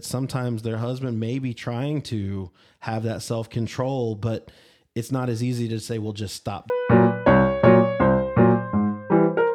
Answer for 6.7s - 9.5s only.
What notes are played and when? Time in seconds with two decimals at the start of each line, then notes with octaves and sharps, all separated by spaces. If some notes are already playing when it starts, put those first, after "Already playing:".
Already playing: B4
6.89 A#2 F#3
7.26 C2 C#5
7.63 A#2 F#3 C#5
8.00 C2 C5
8.36 A#2 F#3
8.73 G#2
9.10 E3 G3
9.37 A#4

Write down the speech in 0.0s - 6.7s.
sometimes their husband may be trying to have that self control, but it's not as easy to say, well, just stop